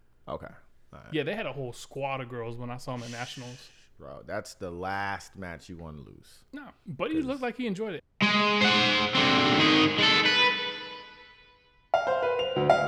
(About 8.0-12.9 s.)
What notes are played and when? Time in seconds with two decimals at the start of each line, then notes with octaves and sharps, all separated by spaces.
8.22 G#3
8.61 C5 F#5
9.15 D3 C4
9.59 D#3 G#4
9.99 G#3 A4
10.26 B4
11.94 F5
12.07 C5
12.22 B4
12.39 F7
12.56 D2
12.70 F5